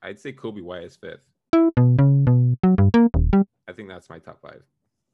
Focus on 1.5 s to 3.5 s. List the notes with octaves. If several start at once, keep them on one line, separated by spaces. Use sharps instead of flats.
E4
B2
C#3
B2
F#3
G2
A#3
D#1
G3